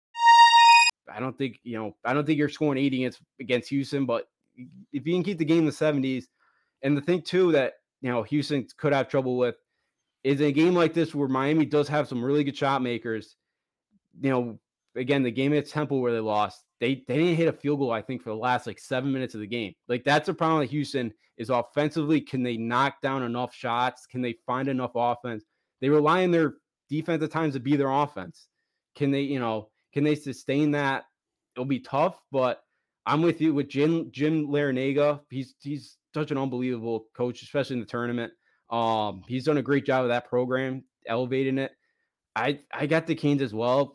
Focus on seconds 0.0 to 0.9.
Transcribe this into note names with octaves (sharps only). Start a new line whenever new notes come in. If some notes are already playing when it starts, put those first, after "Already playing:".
A#5
D#7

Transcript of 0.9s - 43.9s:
I don't think you know I don't think you're scoring eighty against against Houston, but if you can keep the game in the seventies, and the thing too that you know Houston could have trouble with is a game like this where Miami does have some really good shot makers. You know, again, the game at Temple where they lost, they they didn't hit a field goal, I think, for the last like seven minutes of the game. Like that's a problem with Houston is offensively, can they knock down enough shots? Can they find enough offense? They rely on their defense at times to be their offense. Can they, you know, can they sustain that? It'll be tough, but I'm with you with Jim Jim Larrañaga. He's he's such an unbelievable coach, especially in the tournament. Um, he's done a great job of that program, elevating it. I I got the Canes as well.